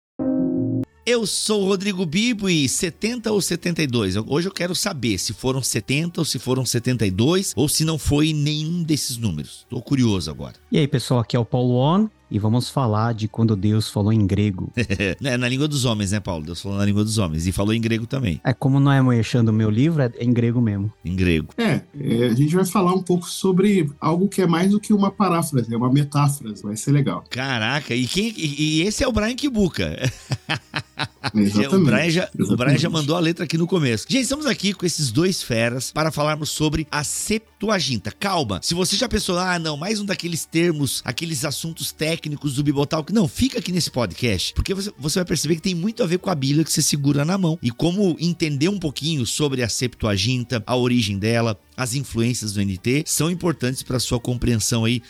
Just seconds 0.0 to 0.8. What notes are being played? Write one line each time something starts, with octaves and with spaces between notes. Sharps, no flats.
C2 C4 D#4
F3
A#2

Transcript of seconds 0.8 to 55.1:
Eu sou Rodrigo Bibo e 70 ou 72? Hoje eu quero saber se foram 70 ou se foram 72 ou se não foi nenhum desses números. Tô curioso agora. E aí, pessoal, aqui é o Paulo On e vamos falar de quando Deus falou em grego. é na língua dos homens, né, Paulo? Deus falou na língua dos homens e falou em grego também. É como não é moechando o meu livro, é em grego mesmo. Em grego. É, é, a gente vai falar um pouco sobre algo que é mais do que uma paráfrase, é uma metáfora, vai ser legal. Caraca, e, quem, e, e esse é o Brian Kibuka. Exatamente, o, Brian já, exatamente. o Brian já mandou a letra aqui no começo. Gente, estamos aqui com esses dois feras para falarmos sobre a Septuaginta. Calma, se você já pensou, ah, não, mais um daqueles termos, aqueles assuntos técnicos do Bibotalk, não, fica aqui nesse podcast, porque você, você vai perceber que tem muito a ver com a Bíblia que você segura na mão e como entender um pouquinho sobre a Septuaginta, a origem dela, as influências do NT são importantes para sua compreensão aí